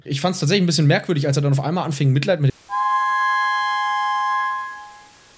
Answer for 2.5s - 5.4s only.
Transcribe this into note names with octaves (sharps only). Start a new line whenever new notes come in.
G#5 C6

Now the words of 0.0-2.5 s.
Ich fand es tatsächlich ein bisschen merkwürdig, als er dann auf einmal anfing, Mitleid mit